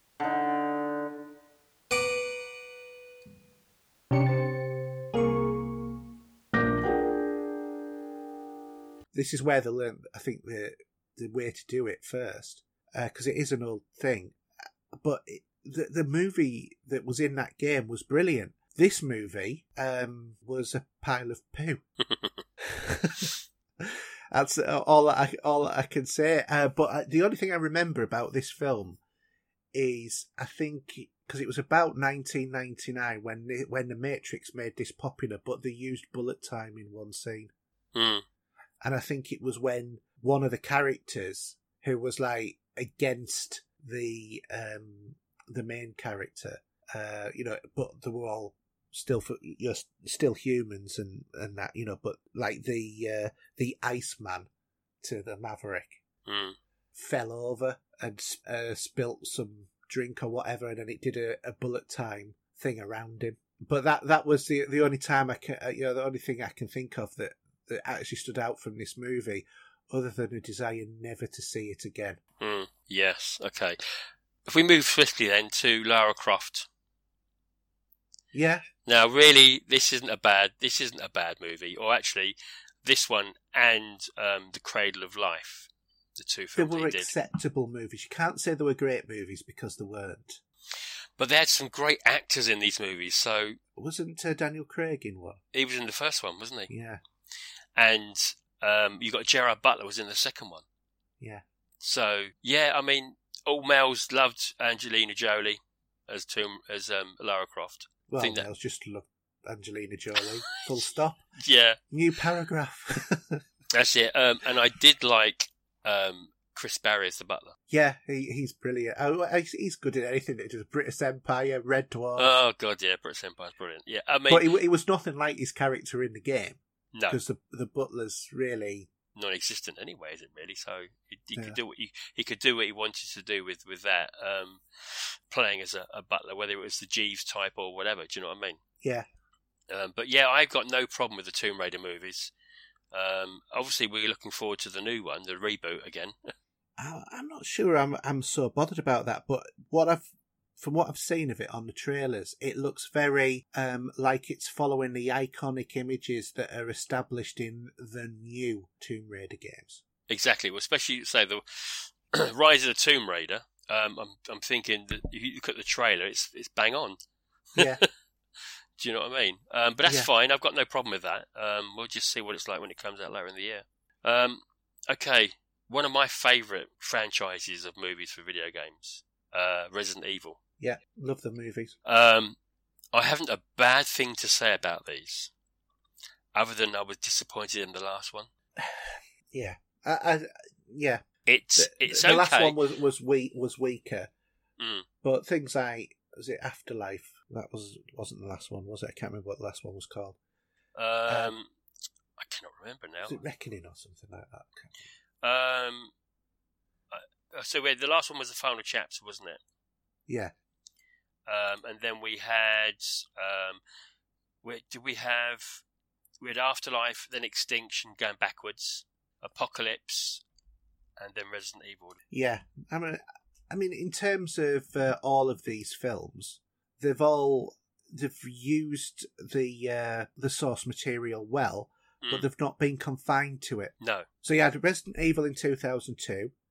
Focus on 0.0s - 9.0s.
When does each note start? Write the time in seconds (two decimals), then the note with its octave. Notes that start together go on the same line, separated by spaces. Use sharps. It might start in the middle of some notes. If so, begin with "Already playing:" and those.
0.20 D3 D#4
1.91 B4 F#5 A#5 D6
4.11 C3 C#4 D4 G4 C#7
4.26 C5 A6
5.14 C2 A#3 G#4 A#4 C#6
6.53 A#1 A#3 D4 D6 G6 A#6
6.84 D4 F4 G#4 A#4 F#5 G5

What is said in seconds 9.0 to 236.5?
This is where they learned, I think, the, the way to do it first, because it is an old thing. But it, the, the movie that was in that game was brilliant. This movie um, was a pile of poo. That's all I all I can say. Uh, but I, the only thing I remember about this film is I think because it was about 1999 when the, when the Matrix made this popular, but they used bullet time in one scene, Mm. and I think it was when one of the characters who was like against the um the main character, uh, you know, but they were all still for you know, still humans and and that you know, but like the uh, the Iceman to the Maverick Mm. fell over and uh, spilt some drink or whatever, and then it did a, a bullet time thing around him. But that that was the the only time I can, uh, you know, the only thing I can think of that that actually stood out from this movie, other than a desire never to see it again. Mm. Yes. Okay. If we move swiftly then to Lara Croft. Yeah, Now, really, this isn't a bad. This isn't a bad movie, or actually, this one and um, the Cradle of Life, the two they films were he did. acceptable movies. You can't say they were great movies because they weren't. But they had some great actors in these movies. So Wasn't uh, Daniel Craig in one? he was in the first one, wasn't he? Yeah, And um, you got Gerard Butler was in the second one. yeah. So yeah, I mean, all males loved Angelina Jolie as Tomb as um, Lara Croft. Well, Think that- was just love Angelina Jolie. Full stop. Yeah, New paragraph. that's it. Um, and I did like um, Chris Barrie as the butler. Yeah, he, he's brilliant. Oh, he's, he's good at anything that does. Brittas Empire, Red Dwarf. Oh god, yeah, Brittas Empire's brilliant. Yeah, I mean, but he, he was nothing like his character in the game no, because the the butler's really non-existent anyway, is it really? So he, he Yeah. could do what he, he could do what he wanted to do with with that, um, playing as a, a butler, whether it was the Jeeves type or whatever. Do you know what I mean? yeah Um, but yeah, I've got no problem with the Tomb Raider movies. Um, obviously, we're looking forward to the new one, the reboot again. I, I'm not sure I'm I'm so bothered about that. But what I've from what I've seen of it on the trailers, it looks very um like it's following the iconic images that are established in the new Tomb Raider games. exactly, well, especially say the Rise of the Tomb Raider. Um, I'm I'm thinking that if you look at the trailer, it's it's bang on. Yeah, Do you know what I mean? Um, but that's Yeah. fine. I've got no problem with that. Um, we'll just see what it's like when it comes out later in the year. Um, okay, one of my favourite franchises of movies for video games, uh, Resident Evil. Yeah, love the movies. Um, I haven't a bad thing to say about these, other than I was disappointed in the last one. Yeah, I, I, yeah. It's The, it's the okay. last one was was weak was weaker, Mm. But things like was it Afterlife? That was wasn't the last one, was it? I can't remember what the last one was called. Um, I cannot remember now. Was it Reckoning or something like that? Um, so the last one was the final chapter, wasn't it? Yeah, Um, and then we had um, where did we have? We had Afterlife, then Extinction, going backwards, Apocalypse, and then Resident Evil. yeah. I mean, I mean, in terms of uh, all of these films, they've all they've used the uh, the source material well, but Mm. they've not been confined to it. No, So you had Resident Evil in 2002,